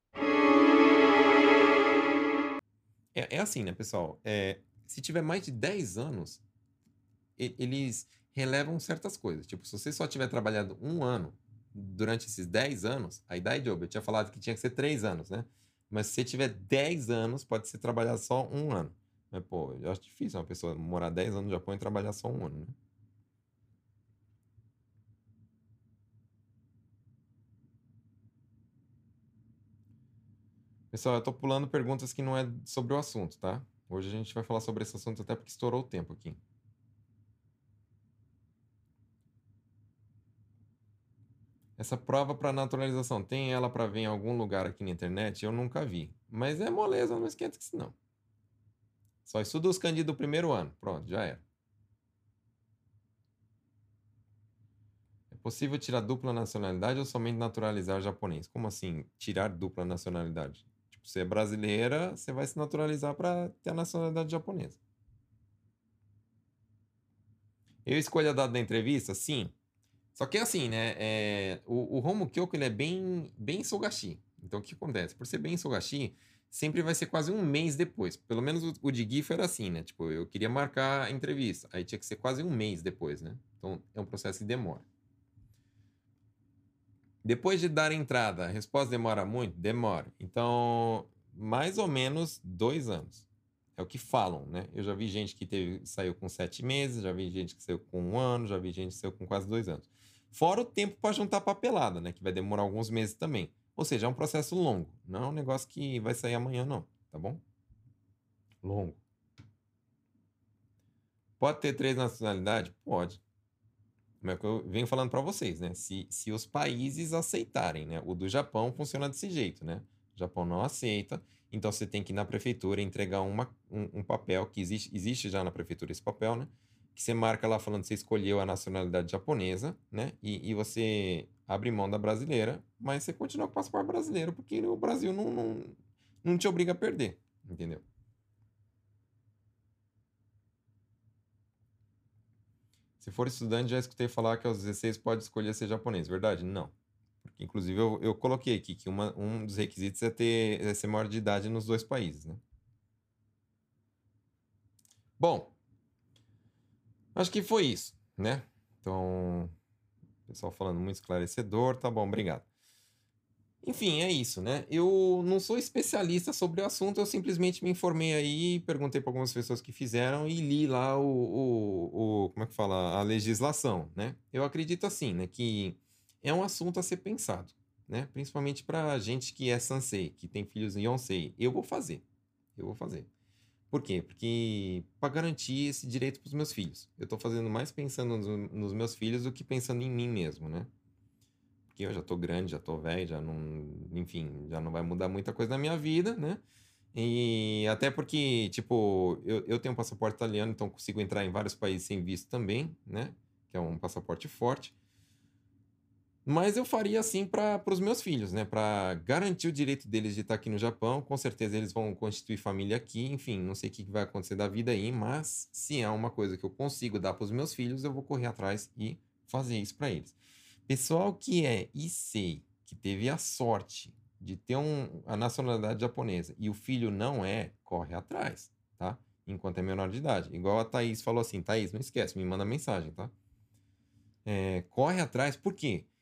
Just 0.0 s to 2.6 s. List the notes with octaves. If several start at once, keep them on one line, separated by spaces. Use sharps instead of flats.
C#4 D4 E4 G#4 A4